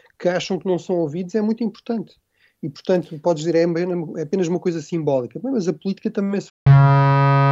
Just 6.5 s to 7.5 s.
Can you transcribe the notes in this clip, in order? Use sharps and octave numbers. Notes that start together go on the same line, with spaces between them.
C#3